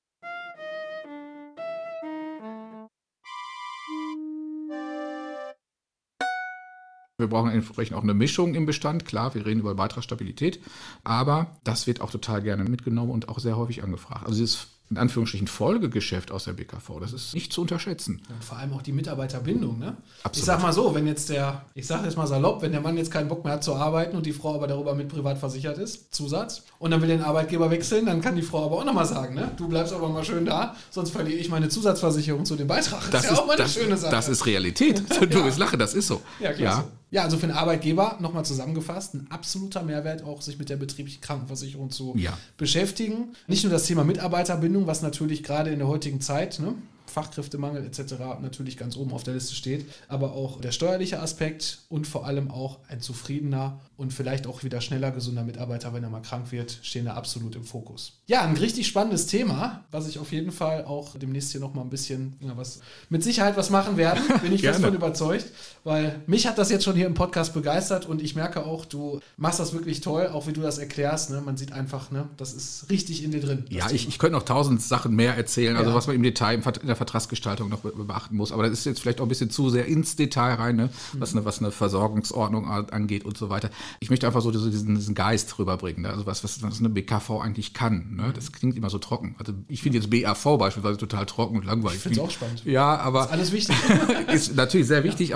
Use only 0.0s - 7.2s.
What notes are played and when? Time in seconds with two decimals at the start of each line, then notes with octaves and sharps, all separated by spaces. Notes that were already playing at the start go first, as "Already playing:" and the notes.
0.23 F5
0.57 D#5
1.08 D4
1.57 E5
2.02 D#4
2.42 A3
3.25 B5 C6 D6
3.87 D#4
4.70 C4 D5
6.21 F#5